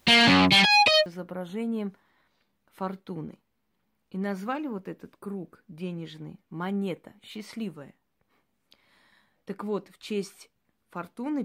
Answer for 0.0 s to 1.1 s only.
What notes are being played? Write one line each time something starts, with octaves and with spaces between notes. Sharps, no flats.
A#3
F#2
G3
G#5
D#5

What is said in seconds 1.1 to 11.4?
изображением фортуны. И назвали вот этот круг денежный монета, счастливая. Так вот, в честь фортуны